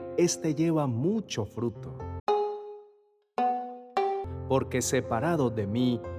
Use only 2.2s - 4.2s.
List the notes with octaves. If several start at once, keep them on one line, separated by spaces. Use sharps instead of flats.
G#4
B3
G4